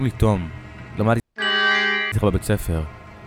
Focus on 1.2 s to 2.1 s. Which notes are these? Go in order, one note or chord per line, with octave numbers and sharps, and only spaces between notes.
G#3 G4 G#6 F#7
C7 D7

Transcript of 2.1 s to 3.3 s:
איתך בבית ספר.